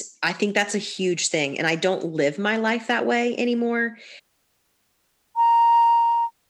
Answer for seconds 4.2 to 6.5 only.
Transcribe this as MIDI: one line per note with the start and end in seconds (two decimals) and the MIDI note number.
5.36 6.25 82